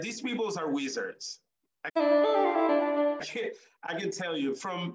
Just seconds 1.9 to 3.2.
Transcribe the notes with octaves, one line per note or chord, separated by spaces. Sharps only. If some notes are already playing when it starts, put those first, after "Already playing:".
E4
D4
A4
G4
F4
E4
D4
D4
D4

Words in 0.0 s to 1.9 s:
these people are wizards. I